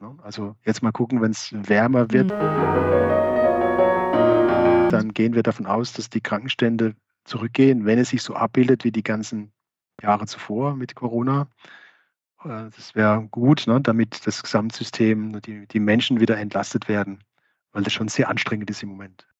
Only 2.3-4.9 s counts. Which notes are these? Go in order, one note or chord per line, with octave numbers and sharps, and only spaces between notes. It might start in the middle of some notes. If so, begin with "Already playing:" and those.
Already playing: G#3
D#3 G#4
G#4
F#2 A#4
F#2 B4
A#3 C#5
F#3 D#5
B3
D#5
F4 C#5
F#3 C#5
F#3 C#5
F#3
A#2 D#4
A#2
F2 F4
F2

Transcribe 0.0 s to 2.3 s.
Ne? Also jetzt mal gucken, wenn es wärmer wird, mhm.